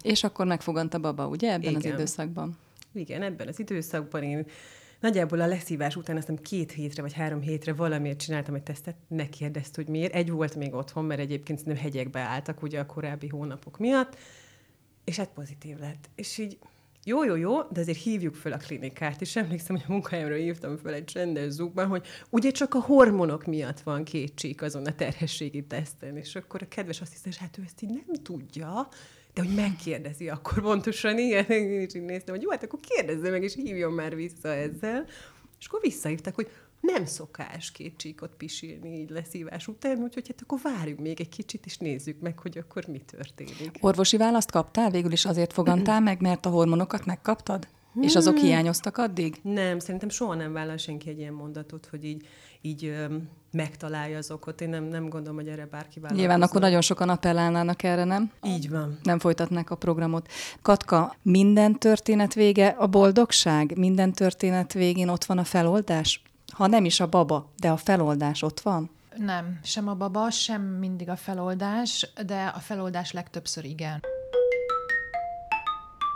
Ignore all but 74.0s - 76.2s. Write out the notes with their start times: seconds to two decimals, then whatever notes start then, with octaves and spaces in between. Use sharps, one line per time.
74.04 C5
74.33 B4
74.52 C7
74.70 E6
74.89 A#6
75.14 F5
75.52 A5
75.67 D#6
76.01 D6